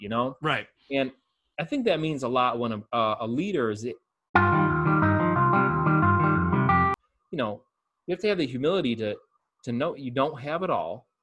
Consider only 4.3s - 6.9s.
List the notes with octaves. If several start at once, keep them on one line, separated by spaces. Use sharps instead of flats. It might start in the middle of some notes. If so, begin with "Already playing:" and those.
G2 F4
D#3 G3
D#2
D#3 G3
G2 D#4
F3
C2 F4
C3 G3
D#2
D#3 G3
G2 F4
D#3 G3
F2
C3 D#3 G3
F2 G4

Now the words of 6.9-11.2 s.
you know, you have to have the humility to, to know you don't have it all,